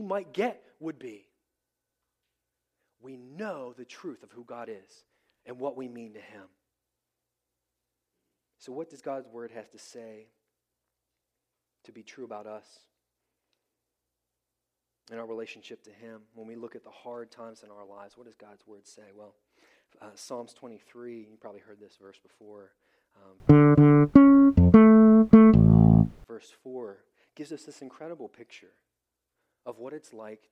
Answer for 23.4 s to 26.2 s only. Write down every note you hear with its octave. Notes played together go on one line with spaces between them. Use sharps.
D3
D3
C#4
F2
A3
A3
A1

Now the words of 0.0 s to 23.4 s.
you might get would be, we know the truth of who God is and what we mean to Him. So, what does God's word have to say to be true about us and our relationship to Him? When we look at the hard times in our lives, what does God's word say? Well, uh, Psalms 23, you probably heard this verse before. Um,